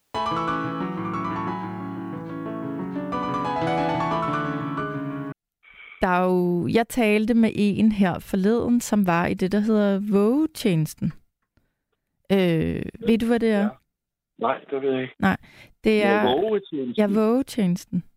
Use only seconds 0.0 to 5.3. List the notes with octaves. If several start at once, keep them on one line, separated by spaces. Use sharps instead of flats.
A3 G#5 B5
B5 D6
E3
C#6 E6
C#4 D6 F#6
E3
F#3
A2
D6
C#4 C#6 E6
B5 D6
A2
A5 C#6
F#3 G#5 B5
A2
C#4
A2
E3
C#4
A3
C#3
F#3
D4
B3 B5 D6
B5 D6
C#3
B5 D6
B3 G#5 B5
E5 G#5
E3
D5 F#5
D4 E5 G#5
F#5 A5
E3
A5 C#6
A3 B5 D6
C#6 E6
D3
D6 F#6
C#4
D3
G#3 D6 F#6
C#3
C#4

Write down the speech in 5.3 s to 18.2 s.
der er jo, jeg talte med en her forleden, som var i det, der hedder vågetjenesten. Øh, ved du, hvad det er? Ja. Nej, det ved jeg ikke. Det er, vågetjenesten. ja, vågetjenesten.